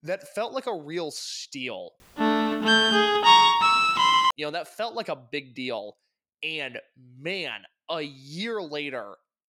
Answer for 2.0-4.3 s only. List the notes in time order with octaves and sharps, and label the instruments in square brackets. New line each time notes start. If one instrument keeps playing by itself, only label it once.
[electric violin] A3 D4
A3 G6
G#4
A#5 C#6
E6
B5 C6